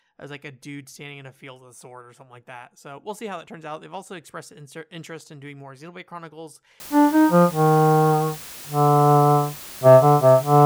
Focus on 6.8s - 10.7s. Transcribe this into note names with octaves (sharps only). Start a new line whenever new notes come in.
D4
D#4
F3
D#3
D3
C3
D3
C3
D3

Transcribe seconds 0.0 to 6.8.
as like a dude standing in a field with a sword or something like that. So we'll see how that turns out. They've also expressed interest in doing more Xenoblade Chronicles